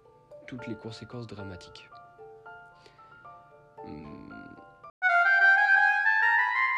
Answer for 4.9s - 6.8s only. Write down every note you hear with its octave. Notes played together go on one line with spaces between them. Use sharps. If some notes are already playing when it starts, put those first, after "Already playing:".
F#5
F5
G5
G5
G#5
G5
G#5
A5
A#5
B5
C6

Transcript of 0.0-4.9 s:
toutes les conséquences dramatiques. Hum,